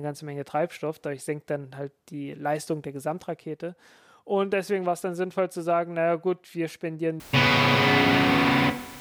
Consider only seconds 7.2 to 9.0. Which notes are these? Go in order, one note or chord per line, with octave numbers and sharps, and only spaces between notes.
C#3 B3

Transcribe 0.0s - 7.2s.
ganze Menge Treibstoff, dadurch senkt dann halt die Leistung der Gesamtrakete. Und deswegen war es dann sinnvoll zu sagen, naja gut, wir spendieren